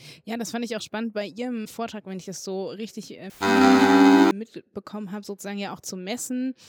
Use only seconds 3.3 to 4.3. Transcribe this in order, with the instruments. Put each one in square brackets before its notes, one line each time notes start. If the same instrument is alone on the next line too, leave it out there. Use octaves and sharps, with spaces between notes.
[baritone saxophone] G2 [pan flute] A#3
[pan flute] C4
[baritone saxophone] G2
[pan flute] C#4
E4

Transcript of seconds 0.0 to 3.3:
Ja, das fand ich auch spannend bei Ihrem Vortrag, wenn ich das so richtig äh,